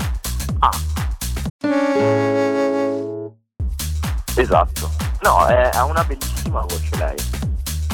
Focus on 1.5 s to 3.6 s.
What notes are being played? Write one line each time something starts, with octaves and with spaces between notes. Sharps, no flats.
C#4 D4
A2 G#4